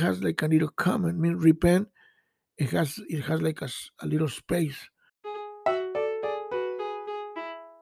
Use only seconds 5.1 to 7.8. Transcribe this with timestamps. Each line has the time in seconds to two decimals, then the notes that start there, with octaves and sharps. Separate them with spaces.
5.25 G#4
5.66 F#4 E5
5.95 A4 D5
6.23 G#4 D5
6.51 F#4 B4
6.79 G#4
7.07 G#4
7.36 E4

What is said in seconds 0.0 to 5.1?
has like a little comment, I mean repent, it has it has like a, a little space.